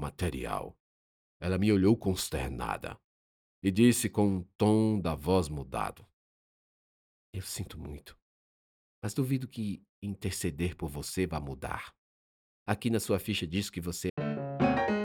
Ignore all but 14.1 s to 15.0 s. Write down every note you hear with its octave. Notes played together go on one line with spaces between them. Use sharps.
D3 A3
C#3
D2 B2 C4 C#5 F#5 D#7
A#4 C#5 G5 A#6
G#3